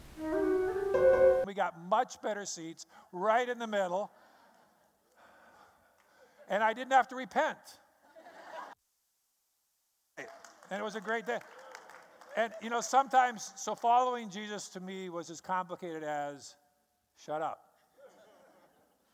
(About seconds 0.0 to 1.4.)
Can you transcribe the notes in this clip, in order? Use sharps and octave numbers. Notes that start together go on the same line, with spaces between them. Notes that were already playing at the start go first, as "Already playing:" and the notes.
D#4
G4
F#4
A4
G4
F#4 C5
C5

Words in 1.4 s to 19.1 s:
we got much better seats right in the middle." And I didn't have to repent. And it was a great day. And you know, sometimes, so following Jesus to me was as complicated as shut up.